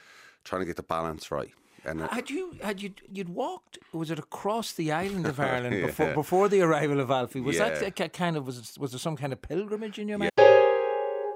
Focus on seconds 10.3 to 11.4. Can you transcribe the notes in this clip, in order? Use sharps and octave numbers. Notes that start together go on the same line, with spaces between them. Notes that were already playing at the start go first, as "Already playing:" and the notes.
G4 G#4 A#4 C5 C#5 G#5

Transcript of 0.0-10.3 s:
trying to get the balance right. And had you had you you'd walked? Was it across the island of Ireland Yeah. before before the arrival of Alfie? Was Yeah. that a ki- kind of was was there some kind of pilgrimage in your mind?